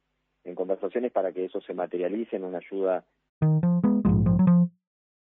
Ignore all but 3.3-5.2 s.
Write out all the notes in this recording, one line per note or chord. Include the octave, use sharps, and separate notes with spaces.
D#3
F3
G#3 B3
A#1 G#2 F3 G#3
F3
F#3
F3